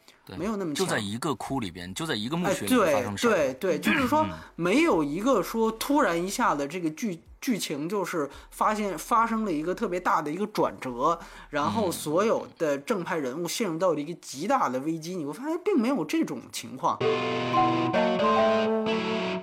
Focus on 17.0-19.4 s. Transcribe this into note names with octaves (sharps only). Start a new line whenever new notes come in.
B2 F4 G4 A4
E4 F#5 C6
F#3 A#3 C#5 D#5 A5
G#3 A3 C5 D5 C6
E5 G5
F#3 E4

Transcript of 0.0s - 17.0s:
没有那么就在一个窟里边，就在一个墓穴里发生事对对对， 就是说没有一个说突然一下子这个剧剧情就是发现发生了一个特别大的一个转折，然后所有的正派人物陷入到了一个极大的危机。你会发现并没有这种情况。